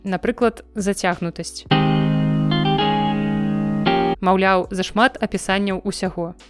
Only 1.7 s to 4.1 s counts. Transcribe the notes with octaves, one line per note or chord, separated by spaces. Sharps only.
D#3 G#3 C4 D#4 G4
F4
G4
D#3 G#3 C#4 G#4
F3 A#3 C#4 G4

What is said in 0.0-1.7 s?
Напрыклад, зацягнутасць.